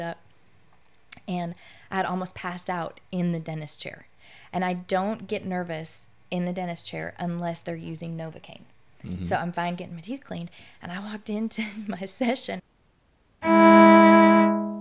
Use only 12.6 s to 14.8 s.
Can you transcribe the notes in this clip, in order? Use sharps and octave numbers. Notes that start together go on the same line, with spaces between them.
G#3 E4